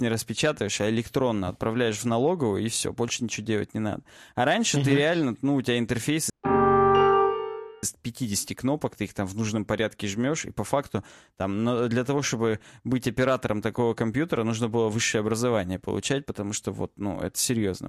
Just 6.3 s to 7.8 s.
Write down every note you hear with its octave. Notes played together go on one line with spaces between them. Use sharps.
F#1 G4
A4 A#4 F7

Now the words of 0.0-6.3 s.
не распечатываешь, а электронно отправляешь в налоговую, и все, больше ничего делать не надо. А раньше угу. ты реально, ну, у тебя интерфейс